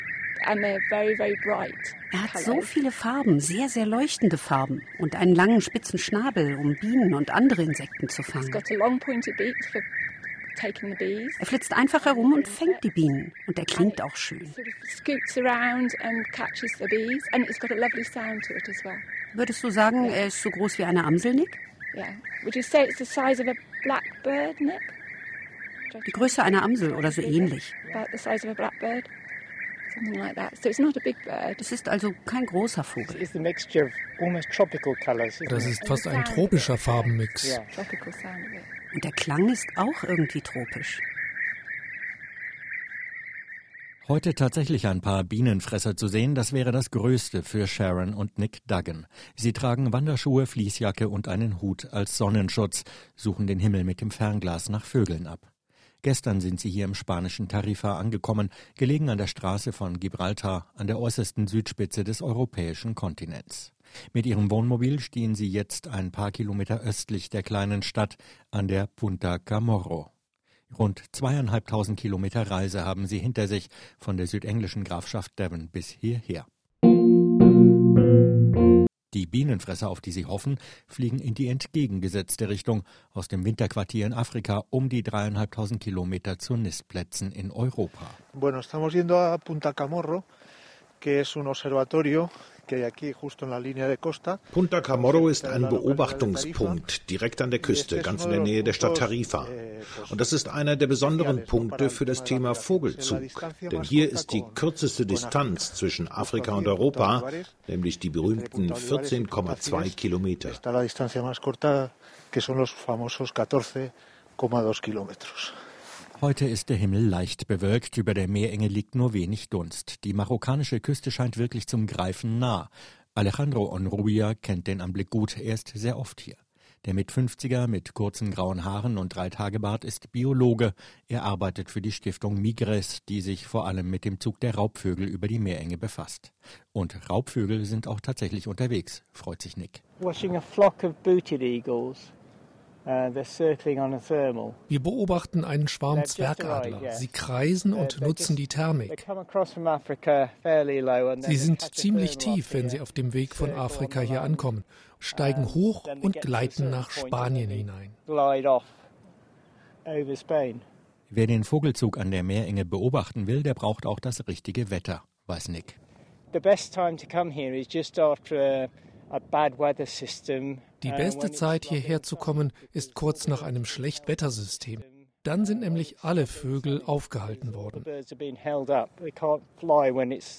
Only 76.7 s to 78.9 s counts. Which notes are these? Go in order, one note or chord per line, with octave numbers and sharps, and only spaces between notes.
F3 A#3 F4
B2 F#3 A#3 F4
A#2 F3 B3
F2 F3 A#3 F4